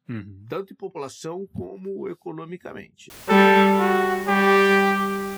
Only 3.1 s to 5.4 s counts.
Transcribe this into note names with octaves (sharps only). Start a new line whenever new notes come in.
G3 A4
F#4
G3 G4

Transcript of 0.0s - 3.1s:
Uhum. tanto em população como economicamente.